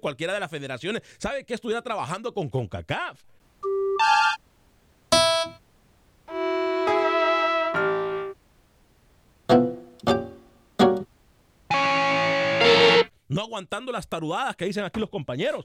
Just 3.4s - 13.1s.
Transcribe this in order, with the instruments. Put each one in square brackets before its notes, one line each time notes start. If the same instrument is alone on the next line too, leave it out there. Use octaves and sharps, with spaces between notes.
[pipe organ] G4
[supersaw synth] G#5 F6 G6 [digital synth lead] A5 [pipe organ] D6
[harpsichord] E4
[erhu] E4 [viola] F#4
[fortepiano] G#4 [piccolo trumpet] E5
[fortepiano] A1 F6 [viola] G4
[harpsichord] E3 F3 B3 E4
A#2 C#4 G4 G5
G3 A#3 D4 F#4 A#4 C#5
[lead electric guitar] E3 C#5
[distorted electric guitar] A4 F5 [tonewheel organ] A#4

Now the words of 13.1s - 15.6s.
No aguantando las tarudadas que dicen aquí los compañeros.